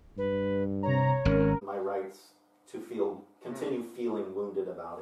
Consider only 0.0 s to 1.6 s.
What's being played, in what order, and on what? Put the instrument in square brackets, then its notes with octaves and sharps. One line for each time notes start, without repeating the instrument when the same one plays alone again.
[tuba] G2 [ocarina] B4
[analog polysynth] C3 A#5 [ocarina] C#5
[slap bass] G#1 [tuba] C#4 [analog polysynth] A#4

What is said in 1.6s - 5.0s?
my rights to feel continue feeling wounded about